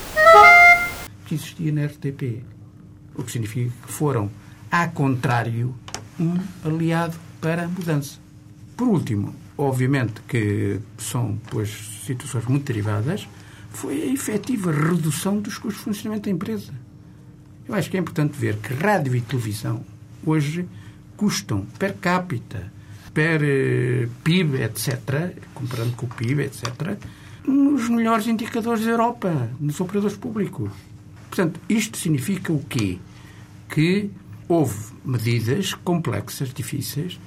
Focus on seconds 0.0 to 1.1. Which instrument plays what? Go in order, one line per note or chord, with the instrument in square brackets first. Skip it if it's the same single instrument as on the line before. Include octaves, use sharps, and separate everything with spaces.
[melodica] D#5
E5
G#4
F5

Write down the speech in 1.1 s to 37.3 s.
que existia na RTP. O que significa que foram, a contrário, um aliado para a mudança. Por último, obviamente que são pois, situações muito derivadas, foi a efetiva redução dos custos de funcionamento da empresa. Eu acho que é importante ver que rádio e televisão hoje custam per capita, per eh, PIB, etc., comparando com o PIB, etc., nos melhores indicadores da Europa, nos operadores públicos. Portanto, isto significa o quê? Que houve medidas complexas, difíceis.